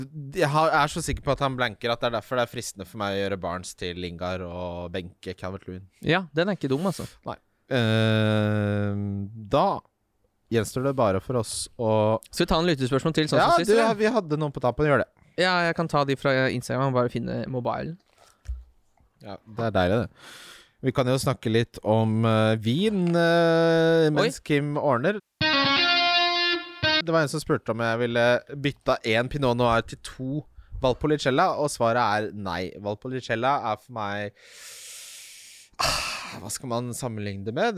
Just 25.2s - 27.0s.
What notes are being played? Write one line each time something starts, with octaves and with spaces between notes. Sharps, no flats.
D#4
C#4
C#4
F4
D#4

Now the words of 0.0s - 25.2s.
jeg er så sikker på at han blanker at det er derfor det er fristende for meg å gjøre Barnes til Lingard og benke Calvert-Lewin. Ja, den er ikke dum, altså. Eh, da gjenstår det bare for oss å Skal vi ta en lyttespørsmål til, sånn Ja, som sist? du, vi hadde noen på tappen. Gjør det. Ja, jeg kan ta de fra Instagram. Bare finne mobilen. Ja, det er deilig, det. Vi kan jo snakke litt om uh, vin uh, mens Kim ordner.